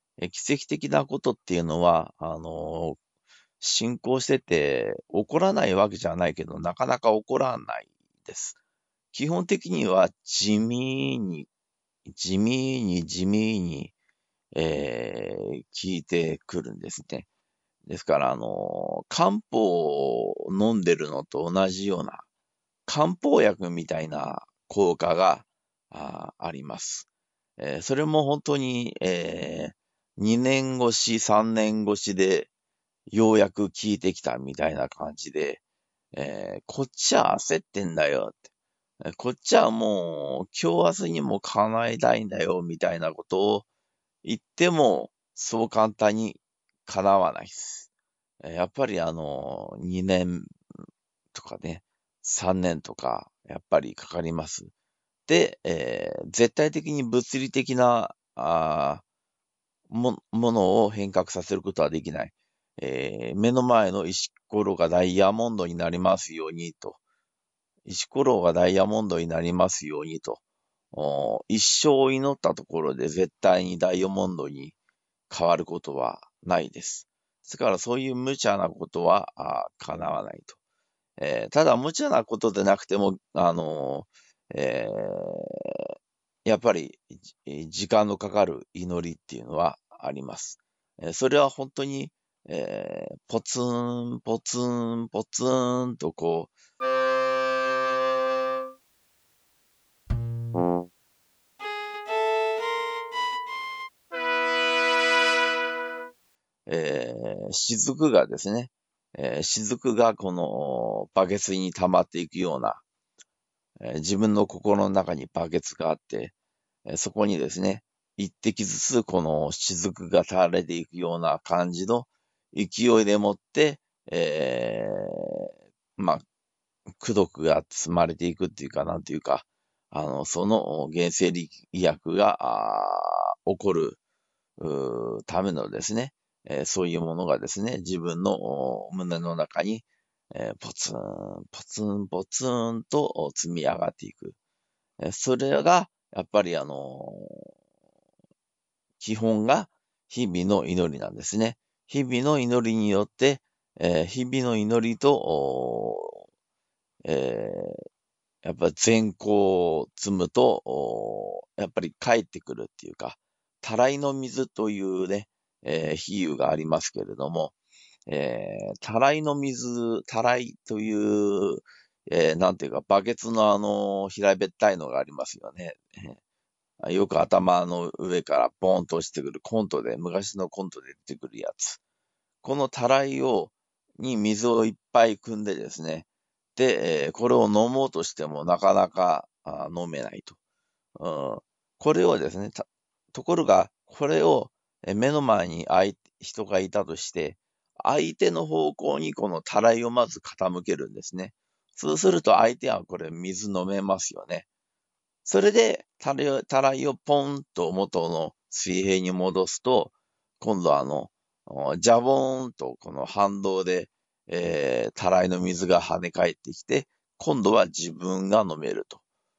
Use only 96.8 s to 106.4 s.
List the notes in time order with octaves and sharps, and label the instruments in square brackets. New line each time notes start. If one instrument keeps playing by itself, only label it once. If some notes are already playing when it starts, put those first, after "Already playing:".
[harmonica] C4 C5 D6
[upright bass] A#2
[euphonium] F2
[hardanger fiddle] G#4
A4 E5
A#4 C6
B5
C6
[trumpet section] B3 E4 B4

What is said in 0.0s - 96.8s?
奇跡的なことっていうのは、あの進行してて、起こらないわけじゃないけど、なかなか起こらないです。基本的には地味に、地味に地味に、えー、聞いてくるんですね。ですから、あの、漢方を飲んでるのと同じような、漢方薬みたいな効果がああります。えー、それも本当に、えー、2年越し、3年越しで、ようやく聞いてきたみたいな感じで、えー、こっちは焦ってんだよって。こっちはもう、今日明日にも叶えたいんだよ、みたいなことを言っても、そう簡単に叶わないです。やっぱりあの、2年 とかね、3年とか、やっぱりかかります。で、えー、絶対的に物理的な、あも、ものを変革させることはできない。えー、目の前の石ころがダイヤモンドになりますようにと、石ころがダイヤモンドになりますようにと、一生祈ったところで絶対にダイヤモンドに変わることはないです。ですからそういう無茶なことは叶わないと。えー、ただ無茶なことでなくても、あのー、えー、やっぱり時間のかかる祈りっていうのはあります。それは本当にえー、ポツン、ポツン、ポツンとこ